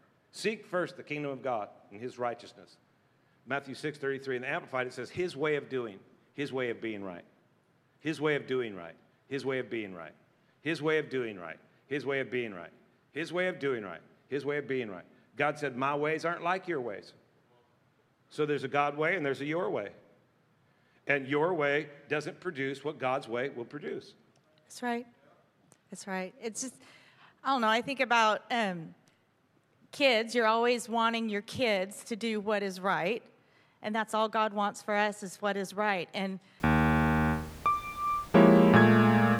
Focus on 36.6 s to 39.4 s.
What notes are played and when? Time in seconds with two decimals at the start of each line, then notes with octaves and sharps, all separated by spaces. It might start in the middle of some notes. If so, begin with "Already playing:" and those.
36.63 D#2
37.66 D6
38.34 F3 G#3 A#3 E4 G4 C#5
38.73 A#2 G#3 A3 G#6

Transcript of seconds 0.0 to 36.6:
Seek first the kingdom of God and his righteousness. Matthew 6 33 in the Amplified, it says, His way of doing, His way of being right. His way of doing right. His way of being right. His way of doing right. His way of being right. His way of doing right. His way of being right. God said, My ways aren't like your ways. So there's a God way and there's a your way. And your way doesn't produce what God's way will produce. That's right. That's right. It's just, I don't know. I think about um, kids. You're always wanting your kids to do what is right. And that's all God wants for us is what is right. And